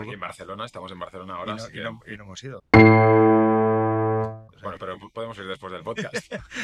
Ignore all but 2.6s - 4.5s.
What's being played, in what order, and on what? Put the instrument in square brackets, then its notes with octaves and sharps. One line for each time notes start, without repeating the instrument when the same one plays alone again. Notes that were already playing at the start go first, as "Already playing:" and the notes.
[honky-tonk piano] A2 C7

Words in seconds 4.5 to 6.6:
o sea, Bueno, pero podemos ir después del podcast.